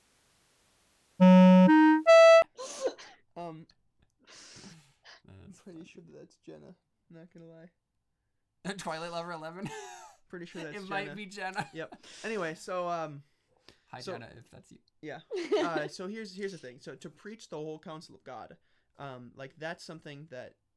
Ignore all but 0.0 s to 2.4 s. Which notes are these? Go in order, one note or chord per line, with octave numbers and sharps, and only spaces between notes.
F#3
D#4
E5